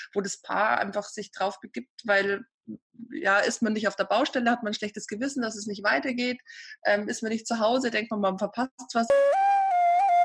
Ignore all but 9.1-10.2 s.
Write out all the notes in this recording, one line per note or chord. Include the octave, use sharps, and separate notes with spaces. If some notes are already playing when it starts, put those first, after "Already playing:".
Already playing: C#5
G5
F5
G5
F5